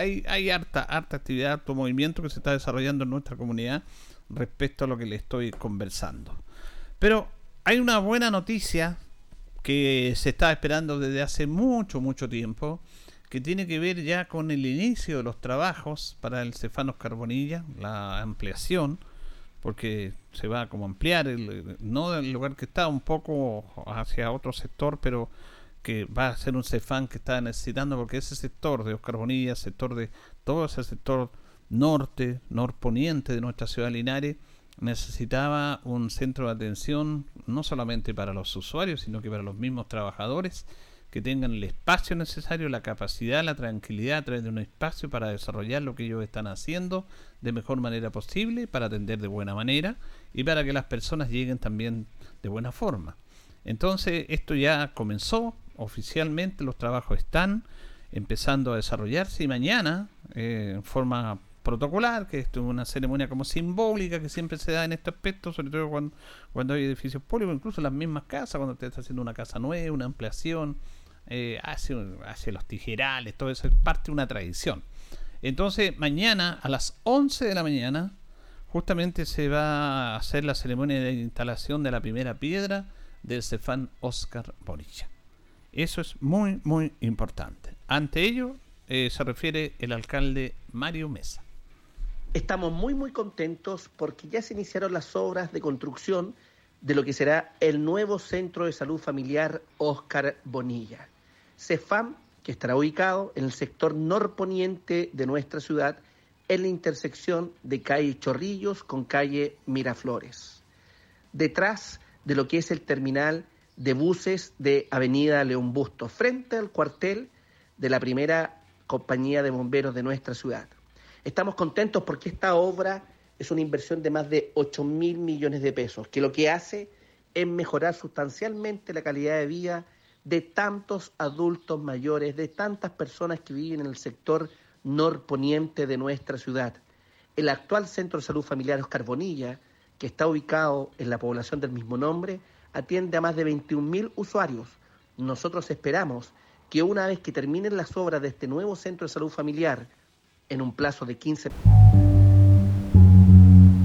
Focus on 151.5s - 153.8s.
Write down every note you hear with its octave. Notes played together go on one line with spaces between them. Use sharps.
G#1
G2
F#2
F#2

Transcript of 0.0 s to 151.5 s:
hay, hay harta, harta actividad, harto movimiento que se está desarrollando en nuestra comunidad respecto a lo que le estoy conversando. Pero hay una buena noticia que se está esperando desde hace mucho, mucho tiempo, que tiene que ver ya con el inicio de los trabajos para el Cefanos Carbonilla, la ampliación, porque se va a como ampliar, el, no del lugar que está, un poco hacia otro sector, pero que va a ser un Cefán que está necesitando, porque ese sector de Oscar Bonilla, sector de todo ese sector norte, norponiente de nuestra ciudad Linares, necesitaba un centro de atención no solamente para los usuarios, sino que para los mismos trabajadores que tengan el espacio necesario, la capacidad, la tranquilidad a través de un espacio para desarrollar lo que ellos están haciendo de mejor manera posible, para atender de buena manera y para que las personas lleguen también de buena forma. Entonces esto ya comenzó, oficialmente los trabajos están empezando a desarrollarse y mañana, eh, en forma protocolar, que esto es una ceremonia como simbólica que siempre se da en este aspecto, sobre todo cuando, cuando hay edificios públicos, incluso las mismas casas, cuando usted está haciendo una casa nueva, una ampliación, eh, hace, hace los tijerales, todo eso es parte de una tradición. Entonces, mañana a las 11 de la mañana, justamente se va a hacer la ceremonia de instalación de la primera piedra del Cefán Oscar Bonilla. Eso es muy, muy importante. Ante ello eh, se refiere el alcalde Mario Mesa. Estamos muy, muy contentos porque ya se iniciaron las obras de construcción de lo que será el nuevo Centro de Salud Familiar Oscar Bonilla. CEFAM, que estará ubicado en el sector norponiente de nuestra ciudad, en la intersección de calle Chorrillos con calle Miraflores. Detrás de lo que es el terminal de buses de Avenida León Busto, frente al cuartel de la primera compañía de bomberos de nuestra ciudad. Estamos contentos porque esta obra es una inversión de más de 8 mil millones de pesos, que lo que hace es mejorar sustancialmente la calidad de vida de tantos adultos mayores, de tantas personas que viven en el sector norponiente de nuestra ciudad. El actual Centro de Salud Familiar Oscar Bonilla que está ubicado en la población del mismo nombre, atiende a más de 21.000 usuarios. Nosotros esperamos que una vez que terminen las obras de este nuevo centro de salud familiar, en un plazo de 15